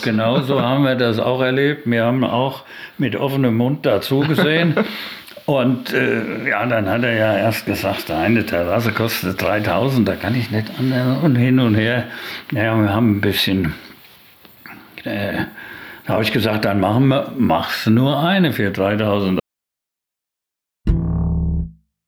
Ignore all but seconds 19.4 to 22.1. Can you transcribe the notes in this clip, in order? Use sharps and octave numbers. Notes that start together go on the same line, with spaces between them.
D1 E3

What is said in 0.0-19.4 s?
Genau so haben wir das auch erlebt. Wir haben auch mit offenem Mund dazu gesehen. Und äh, ja, dann hat er ja erst gesagt, eine Terrasse kostet 3000, da kann ich nicht an und hin und her. Ja, wir haben ein bisschen äh, Da habe ich gesagt, dann machen wir, machst du nur eine für 3000.